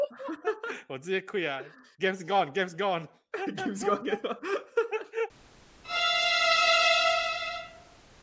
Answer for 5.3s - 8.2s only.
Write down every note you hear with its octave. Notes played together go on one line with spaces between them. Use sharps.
E5 F5 E6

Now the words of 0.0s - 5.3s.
我直接 quit 啊，Game's gone，Game's gone。Games gone